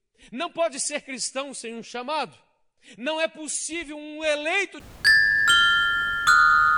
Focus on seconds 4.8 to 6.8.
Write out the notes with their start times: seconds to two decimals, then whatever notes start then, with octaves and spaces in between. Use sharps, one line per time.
5.05 G#6 A6
5.48 F6 G7
6.27 D#6 F6 F#6